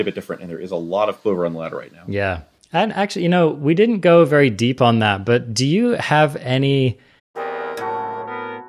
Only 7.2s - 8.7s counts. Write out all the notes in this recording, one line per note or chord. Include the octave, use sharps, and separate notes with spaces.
E2 G3 C4 A#4 D#5
C#2 F#2 A2 E4 F#4
B3 A#4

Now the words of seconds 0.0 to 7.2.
a bit different, and there is a lot of clover on the ladder right now. Yeah, and actually, you know, we didn't go very deep on that, but do you have any